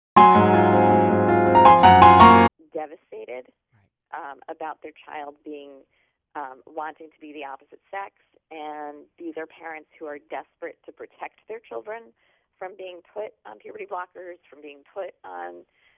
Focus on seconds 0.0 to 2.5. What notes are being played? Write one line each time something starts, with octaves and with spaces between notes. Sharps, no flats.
F#3 G#5 C6
G#2
F4
C4
F#3
G#2
F4
C4
A#5
F3 G#5 C6
F#2 F#5 A#5
F4 G#5 C6
A#3 A#5 C#6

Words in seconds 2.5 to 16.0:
devastated um, about their child being um, wanting to be the opposite sex, and these are parents who are desperate to protect their children from being put on puberty blockers, from being put on